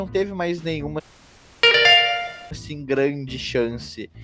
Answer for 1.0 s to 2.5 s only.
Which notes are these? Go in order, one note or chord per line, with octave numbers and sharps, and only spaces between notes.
A#4
D5
F5